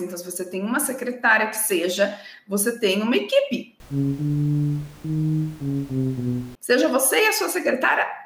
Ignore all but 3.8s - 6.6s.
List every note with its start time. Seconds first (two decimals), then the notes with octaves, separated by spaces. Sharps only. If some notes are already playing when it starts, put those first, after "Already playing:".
3.92 C#3
4.19 D3
5.04 D#3
5.61 C#3
5.90 C3
6.18 B2